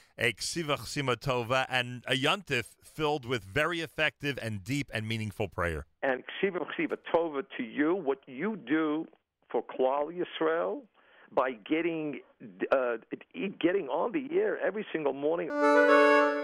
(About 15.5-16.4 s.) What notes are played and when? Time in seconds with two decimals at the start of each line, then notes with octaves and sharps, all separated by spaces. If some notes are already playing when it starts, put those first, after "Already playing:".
Already playing: D4
15.62 A4
15.75 B4
15.88 D4 A4 C#5